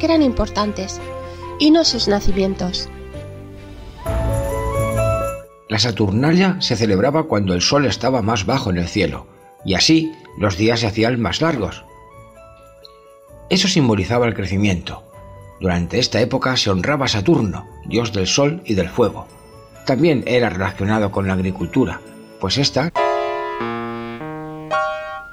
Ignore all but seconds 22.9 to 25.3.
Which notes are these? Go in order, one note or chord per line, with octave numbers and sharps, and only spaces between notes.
F4 G#4 D5 E5 F5 B5
A#2
D#3
D#5 G5 C#6 F6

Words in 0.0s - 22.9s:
eran importantes y no sus nacimientos. La Saturnalia se celebraba cuando el sol estaba más bajo en el cielo, y así los días se hacían más largos. Eso simbolizaba el crecimiento. Durante esta época se honraba Saturno, dios del sol y del fuego. También era relacionado con la agricultura, pues ésta